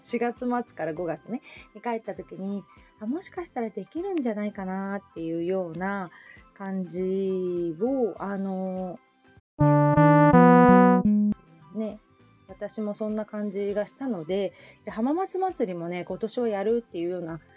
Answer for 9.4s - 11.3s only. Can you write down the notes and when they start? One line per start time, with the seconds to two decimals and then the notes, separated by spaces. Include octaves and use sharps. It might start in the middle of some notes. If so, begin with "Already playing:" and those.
9.60 D3 D4
9.96 D#3 D4
10.33 F3 B3
10.68 F#3
11.05 G#3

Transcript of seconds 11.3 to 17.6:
ね、私もそんな感じがしたので、で浜松祭りもね、今年はやるっていうような